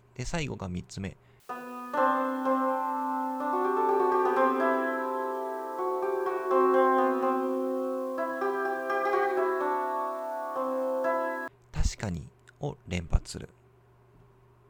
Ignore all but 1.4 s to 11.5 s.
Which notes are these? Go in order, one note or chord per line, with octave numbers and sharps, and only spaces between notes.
B3
C4 D4
C4
D4
F#4
G4
A4
G4
F#4
G4
B3
C4
E4
F#4
G4
F#4
C4
C4
B3
C4
E4
G4
G4
G4
G4
F#4
E4
D4
C4
E4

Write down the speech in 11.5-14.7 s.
確かにを連発する。